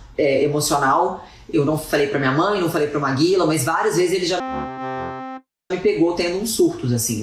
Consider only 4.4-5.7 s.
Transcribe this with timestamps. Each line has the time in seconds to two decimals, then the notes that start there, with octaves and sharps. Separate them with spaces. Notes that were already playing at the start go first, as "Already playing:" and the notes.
Already playing: C4
4.49 D2
4.65 C3
4.81 C3
4.97 F2